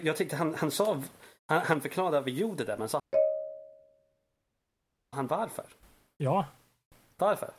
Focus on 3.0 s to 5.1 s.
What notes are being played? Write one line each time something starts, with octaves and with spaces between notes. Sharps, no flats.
C#5 D#5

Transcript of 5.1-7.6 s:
han varför? Ja, varför?